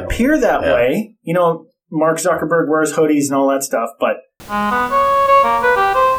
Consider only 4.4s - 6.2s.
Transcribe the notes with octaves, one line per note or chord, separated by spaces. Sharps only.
G#3
B3
C#5
C#5
A#3
B4
G4
C5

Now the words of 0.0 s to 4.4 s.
appear that Yeah. way. You know, Mark Zuckerberg wears hoodies and all that stuff, but